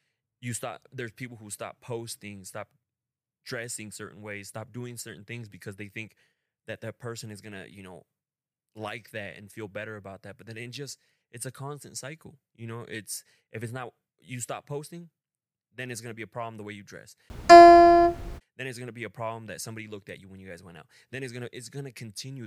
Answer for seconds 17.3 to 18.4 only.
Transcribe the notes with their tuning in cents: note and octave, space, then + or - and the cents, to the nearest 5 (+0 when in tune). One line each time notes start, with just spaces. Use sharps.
F4 -30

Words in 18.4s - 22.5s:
Then it's gonna be a problem that somebody looked at you when you guys went out. Then it's gonna it's gonna continue.